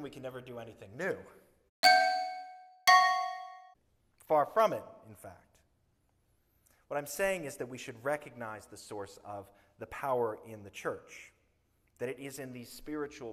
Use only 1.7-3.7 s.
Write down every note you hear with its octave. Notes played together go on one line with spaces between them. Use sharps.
E5 F#5 G6 C#7
F5 F#5 C#6 A#6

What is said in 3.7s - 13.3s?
Far from it, in fact. What I'm saying is that we should recognize the source of the power in the church, that it is in these spiritual